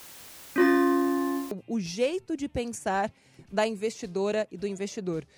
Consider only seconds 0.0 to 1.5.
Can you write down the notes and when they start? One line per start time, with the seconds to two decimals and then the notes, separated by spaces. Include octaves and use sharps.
0.56 C#4 F4 A6